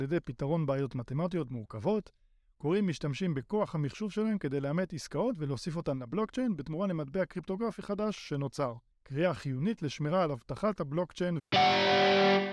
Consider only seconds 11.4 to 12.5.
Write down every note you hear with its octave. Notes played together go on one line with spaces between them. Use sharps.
G3 F#5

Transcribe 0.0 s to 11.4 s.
ידי פתרון בעיות מתמטיות מורכבות. קוראים משתמשים בכוח המחשוב שלהם כדי לאמת עסקאות ולהוסיף אותן לבלוקצ'יין בתמורה למטבע קריפטוגרפי חדש שנוצר. קריאה חיונית לשמירה על אבטחת הבלוקצ'יין